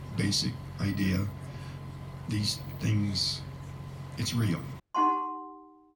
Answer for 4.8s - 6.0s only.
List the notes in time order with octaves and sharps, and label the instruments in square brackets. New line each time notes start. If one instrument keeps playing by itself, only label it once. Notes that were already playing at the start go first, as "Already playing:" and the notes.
[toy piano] D#4 G4 F#5 A5 C6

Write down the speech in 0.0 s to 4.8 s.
basic idea. These things, it's real.